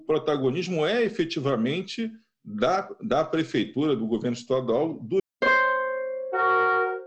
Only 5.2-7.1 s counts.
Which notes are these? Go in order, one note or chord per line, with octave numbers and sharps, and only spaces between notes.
C5 C#5
F#4 A#4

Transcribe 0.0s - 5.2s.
protagonismo é efetivamente da, da prefeitura, do governo estadual, do